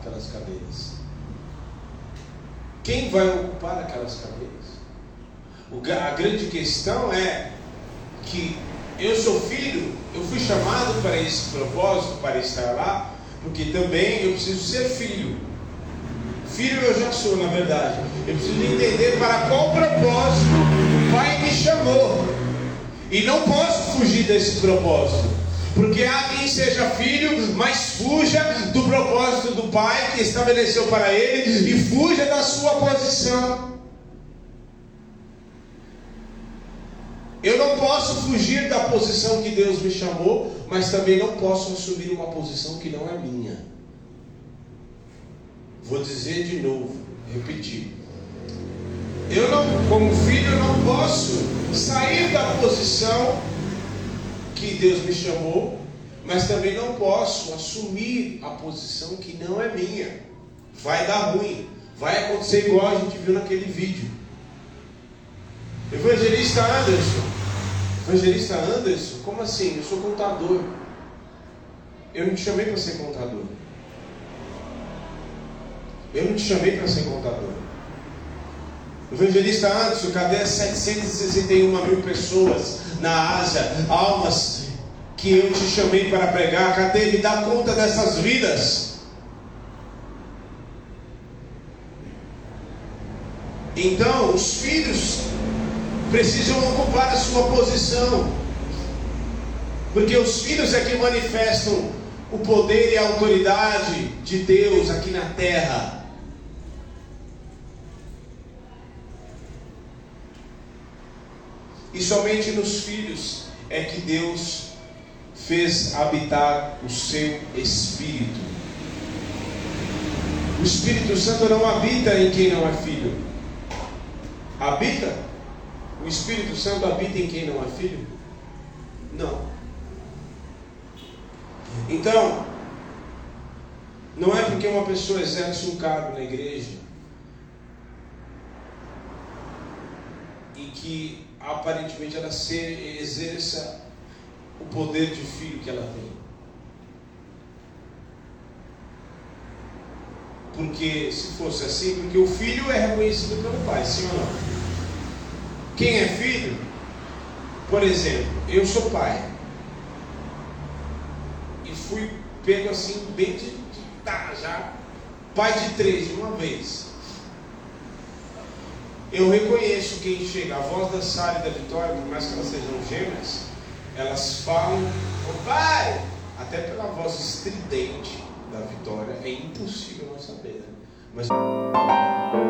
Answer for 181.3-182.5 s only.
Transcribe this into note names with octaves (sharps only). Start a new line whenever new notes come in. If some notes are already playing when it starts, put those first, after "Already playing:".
Already playing: A2 G3 C4 A#5 D6
A5 C6
G5 A#5
A#2 A3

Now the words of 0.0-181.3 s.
aquelas cadeiras? Quem vai ocupar aquelas cadeiras? a grande questão é que eu sou filho, eu fui chamado para esse propósito, para estar lá, porque também eu preciso ser filho. Filho eu já sou, na verdade. Eu preciso entender para qual propósito o Pai me chamou. E não posso fugir desse propósito. Porque há quem seja filho, mas fuja do propósito do Pai que estabeleceu para ele e fuja da sua posição. Eu não posso fugir da posição que Deus me chamou, mas também não posso assumir uma posição que não é minha. Vou dizer de novo, repetir. Eu não, como filho, não posso sair da posição que Deus me chamou, mas também não posso assumir a posição que não é minha. Vai dar ruim, vai acontecer igual a gente viu naquele vídeo. Evangelista Anderson, evangelista Anderson, como assim? Eu sou contador. Eu não te chamei para ser contador. Eu não te chamei para ser contador. Evangelista Anderson, cadê as 761 mil pessoas na Ásia, almas que eu te chamei para pregar? Cadê? Me dá conta dessas vidas. Então, os filhos precisam ocupar a sua posição, porque os filhos é que manifestam o poder e a autoridade de Deus aqui na terra. E somente nos filhos é que Deus fez habitar o seu espírito. O Espírito Santo não habita em quem não é filho. Habita? O Espírito Santo habita em quem não é filho? Não. Então, não é porque uma pessoa exerce um cargo na igreja e que aparentemente ela se exerça o poder de filho que ela tem. Porque se fosse assim, porque o filho é reconhecido pelo pai, sim ou não? Quem é filho? Por exemplo, eu sou pai. E fui pego assim, bem de, de tá, já. Pai de três de uma vez. Eu reconheço quem chega. A voz da Sara e da Vitória, por mais que elas sejam gêmeas, elas falam, oh, pai! Até pela voz estridente da Vitória, é impossível não saber. Né? Mas